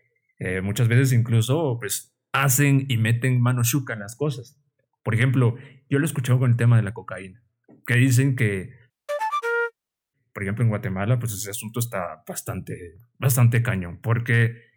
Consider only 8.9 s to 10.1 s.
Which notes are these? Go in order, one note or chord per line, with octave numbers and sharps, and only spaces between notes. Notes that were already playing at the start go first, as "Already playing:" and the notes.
D5
A5
D6
A#4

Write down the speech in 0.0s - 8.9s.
eh, muchas veces incluso pues hacen y meten mano chuca en las cosas. Por ejemplo, yo lo he escuchado con el tema de la cocaína, que dicen que,